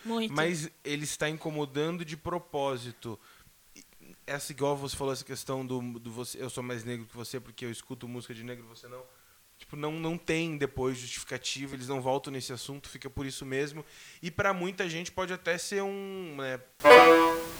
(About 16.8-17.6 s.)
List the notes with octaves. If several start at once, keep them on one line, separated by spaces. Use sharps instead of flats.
D3
B3
E3